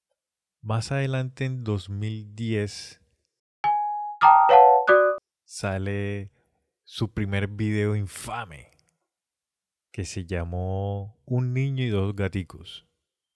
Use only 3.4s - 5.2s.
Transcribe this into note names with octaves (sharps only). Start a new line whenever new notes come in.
G#5
G5 A5 A#5 D6 D#6 F6
B4 C#5 F5 F#5 A5
F#4 D5 D6 D#6 F#6